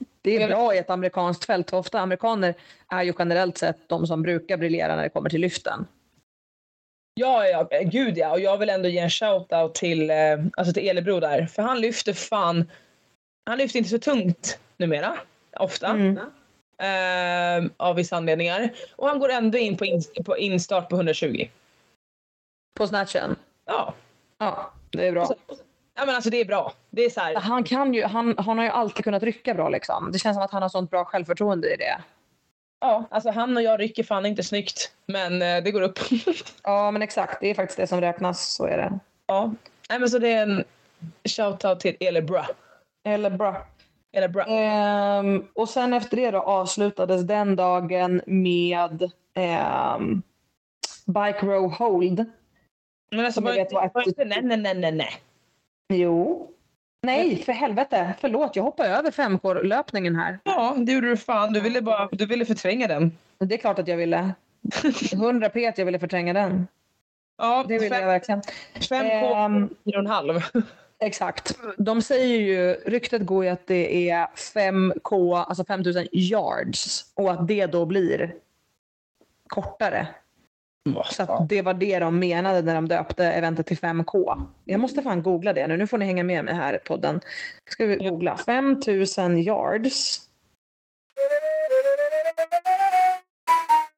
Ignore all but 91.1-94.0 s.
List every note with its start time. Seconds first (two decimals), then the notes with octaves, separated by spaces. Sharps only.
91.18 C#5
91.29 D5
91.41 D#5
91.70 C5
91.83 C#5
91.97 D5
92.11 D#5
92.24 E5
92.38 E5
92.52 F5
92.65 F#5
92.78 G5
92.91 F#5
93.48 B5
93.69 A#5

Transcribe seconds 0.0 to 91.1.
Det är bra i ett amerikanskt fält. för Ofta amerikaner är ju generellt sett de som brukar briljera när det kommer till lyften. Ja, ja, eh, gud ja. Och jag vill ändå ge en shout-out till, eh, alltså till Elebro där. För han lyfter fan Han lyfter inte så tungt numera. Ofta. Mm. Eh, av vissa anledningar. Och han går ändå in på, in, på instart på 120. På snatchen. Ja. Ja, det är bra. Ja men alltså det är bra. Det är så här. Han, kan ju, han, han har ju alltid kunnat rycka bra. Liksom. Det känns som att han har sånt bra självförtroende i det. Ja, alltså han och jag rycker fan inte snyggt. Men eh, det går upp. Ja, men exakt. Det är faktiskt det som räknas. Så är det. ja. Nej men så det är en shoutout till Elebra. Eller bra. Elebra. Ehm, och sen efter det då avslutades den dagen med ehm, Bike Row Hold. Men alltså, var, vet var ett- var inte, nej, nej, nej, nej. Jo. Nej, för helvete. Förlåt, jag hoppar över 5K-löpningen här. Ja, det gjorde du fan. Du ville, bara, du ville förtränga den. Det är klart att jag ville. 100 p att jag ville förtränga den. Ja, Det ville jag verkligen. 5K, Ehm, fyra och en halv. Exakt. De säger ju, ryktet går ju att det är 5K, alltså 5000 yards. Och att det då blir kortare. Så att det var det de menade när de döpte eventet till 5K. Jag måste fan googla det nu. Nu får ni hänga med mig här i podden. Ska vi googla. 5000 yards.